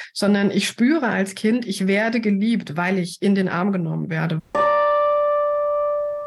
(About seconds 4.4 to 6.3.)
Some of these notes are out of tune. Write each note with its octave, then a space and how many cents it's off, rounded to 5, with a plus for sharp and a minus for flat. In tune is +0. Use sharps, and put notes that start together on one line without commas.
D5 +0 A#5 +0